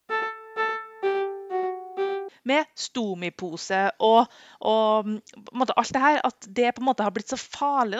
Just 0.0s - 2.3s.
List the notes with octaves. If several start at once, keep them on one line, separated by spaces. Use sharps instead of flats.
A4
A4
G4
F#4
G4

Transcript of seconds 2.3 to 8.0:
med stomipose og, og mm, måte alt det her, at det på en måte har blitt så farlig.